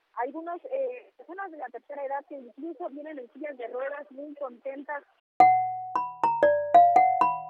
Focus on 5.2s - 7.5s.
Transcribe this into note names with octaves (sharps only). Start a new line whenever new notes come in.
F#5
B5
A#5
D5
F5
F#5
B5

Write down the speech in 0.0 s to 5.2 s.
algunas eh, personas de la tercera edad que incluso vienen en sillas de ruedas muy contentas